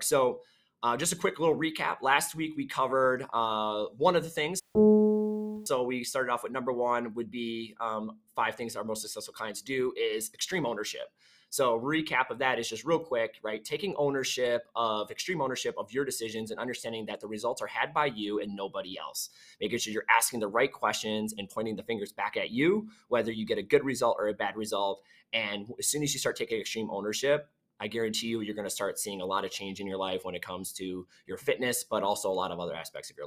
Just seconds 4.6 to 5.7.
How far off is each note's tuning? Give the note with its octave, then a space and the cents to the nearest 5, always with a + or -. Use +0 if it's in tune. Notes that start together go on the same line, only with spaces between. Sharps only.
G#3 +45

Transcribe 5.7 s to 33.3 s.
So we started off with number one would be um, five things our most successful clients do is extreme ownership. So recap of that is just real quick, right? Taking ownership of extreme ownership of your decisions and understanding that the results are had by you and nobody else. Making sure you're asking the right questions and pointing the fingers back at you, whether you get a good result or a bad result. And as soon as you start taking extreme ownership, I guarantee you, you're going to start seeing a lot of change in your life when it comes to your fitness, but also a lot of other aspects of your